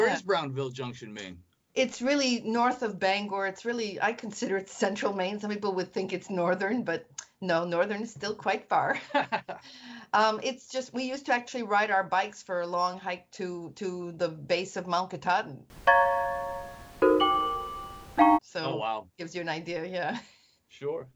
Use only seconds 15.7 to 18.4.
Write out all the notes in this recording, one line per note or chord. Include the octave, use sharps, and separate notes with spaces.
C#5 F5 A#5 C#6 G#6 A6
D#4 F#4 A4 A#4 C5
G5 D6 F#7
D4 D#4 F5 G5 A#5 C#6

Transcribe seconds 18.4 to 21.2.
So, oh, wow. Gives you an idea, yeah. Sure.